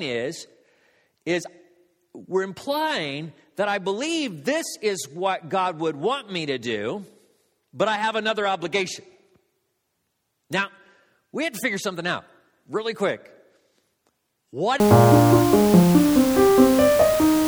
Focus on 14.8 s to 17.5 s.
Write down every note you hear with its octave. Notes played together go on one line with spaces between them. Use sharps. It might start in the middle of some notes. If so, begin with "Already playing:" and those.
Already playing: G#3
A#2
D4
F4
G#3
F3
D4
C4
G4
C4
D5
D#5
D#4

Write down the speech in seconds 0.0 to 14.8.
is, is we're implying that I believe this is what God would want me to do, but I have another obligation. Now, we had to figure something out really quick. What